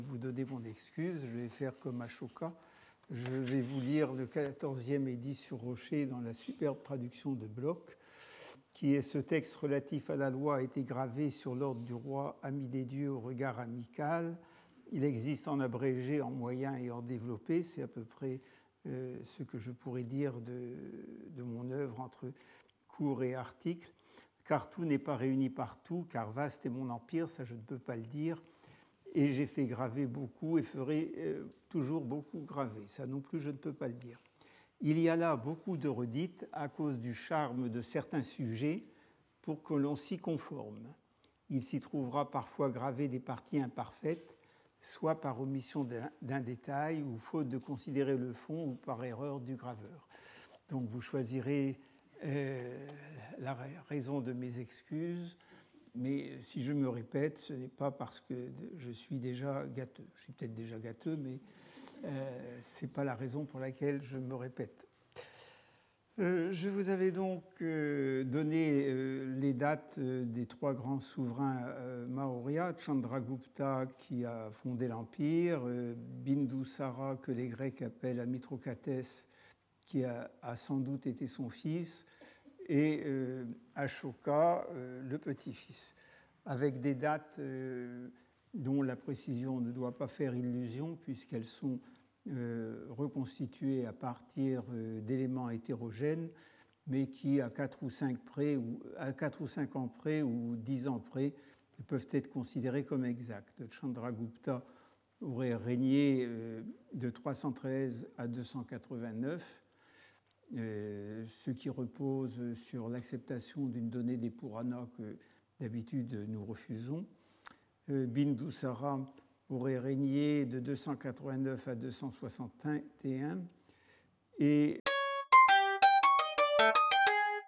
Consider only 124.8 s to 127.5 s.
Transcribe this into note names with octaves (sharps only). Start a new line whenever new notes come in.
C#5
C6
G4
G5
C#6
D#5
D5
A3
D#6
G5
G#4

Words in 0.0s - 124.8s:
vous donner mon excuse, je vais faire comme Ashoka, je vais vous lire le 14e édit sur Rocher dans la superbe traduction de Bloch, qui est ce texte relatif à la loi a été gravé sur l'ordre du roi, ami des dieux au regard amical. Il existe en abrégé, en moyen et en développé, c'est à peu près euh, ce que je pourrais dire de, de mon œuvre entre cours et articles car tout n'est pas réuni partout, car vaste est mon empire, ça je ne peux pas le dire, et j'ai fait graver beaucoup et ferai euh, toujours beaucoup graver, ça non plus je ne peux pas le dire. Il y a là beaucoup de redites à cause du charme de certains sujets pour que l'on s'y conforme. Il s'y trouvera parfois gravé des parties imparfaites, soit par omission d'un détail ou faute de considérer le fond ou par erreur du graveur. Donc vous choisirez la raison de mes excuses, mais si je me répète, ce n'est pas parce que je suis déjà gâteux. Je suis peut-être déjà gâteux, mais euh, ce n'est pas la raison pour laquelle je me répète. Euh, je vous avais donc euh, donné euh, les dates des trois grands souverains Maurya, Chandragupta qui a fondé l'empire, Bindusara que les Grecs appellent Amitrokates qui a, sans doute été son fils, et Ashoka, le petit-fils, avec des dates dont la précision ne doit pas faire illusion puisqu'elles sont euh, reconstitués à partir euh, d'éléments hétérogènes, mais qui, à 4 ou 5, près, ou, à 4 ou 5 ans près ou 10 ans près, peuvent être considérés comme exacts. Chandragupta aurait régné euh, de 313 à 289, ce qui repose sur l'acceptation d'une donnée des Puranas que d'habitude nous refusons. Bindusara aurait régné de 289 à 261 et